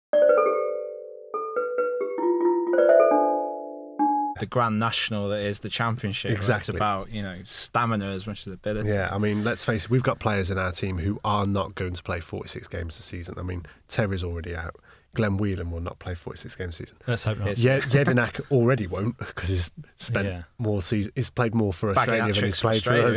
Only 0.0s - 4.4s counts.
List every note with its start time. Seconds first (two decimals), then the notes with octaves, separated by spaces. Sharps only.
0.13 D5
0.22 C5
0.29 B4
0.38 A4
0.46 G4
1.34 A4
1.56 B4
1.78 B4
2.01 G4
2.18 E4
2.23 F4
2.41 F4
2.45 E4
2.67 F4
2.73 C5
2.78 B4 D5
2.89 C5 E5
3.00 A4
3.11 D4
3.99 D4